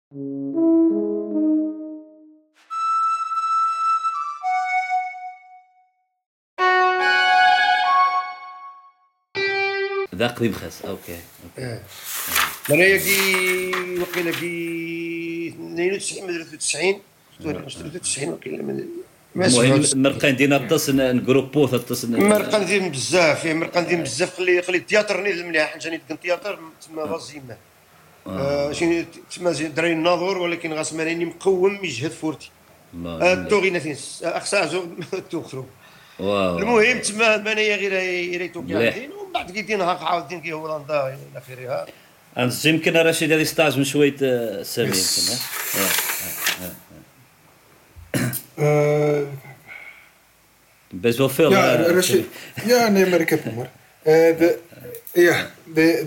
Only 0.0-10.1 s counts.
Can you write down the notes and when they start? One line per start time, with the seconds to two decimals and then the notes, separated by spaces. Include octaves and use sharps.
0.13 C#3
0.53 E4
0.90 G#3
1.31 D#4
2.71 E6
3.36 E6
4.13 D6
4.43 F#5
6.59 F#4
7.00 F#5 G#5
7.86 C#6
9.36 G4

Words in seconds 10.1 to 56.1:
ذا قديم خاص أوكي. آه. أنا كي وقيلا كي 92 ما 93 93 وقيلا المهم سمعتش. مرقان دينا الطس نجروبو الطس. مرقان ديم بزاف فيه مرقان ديم بزاف. خلي خلي التياتر نيد مليح جاني دكن التياتر تما غازيما آه، شي تما دراري الناظور ولكن غاس ماني مقوم يجهد فورتي. آه، التوغي نافين اخسازو توخرو واو المهم تما مانيا غير ريتو مليح. قاعدين ومن بعد كي دينا هاك عاودين كي هولندا إلى اخره انز يمكن رشيد هذه ستاج من شوية آه، سامي يمكن ها؟ آه. Eh, بس وفير ja, آه، Rashid. Ja, nee, maar ik heb hem hoor. Eh, de, ja, de,